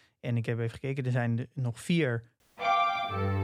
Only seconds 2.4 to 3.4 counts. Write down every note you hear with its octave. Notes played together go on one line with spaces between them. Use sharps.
F5 G5 D6
G2 A4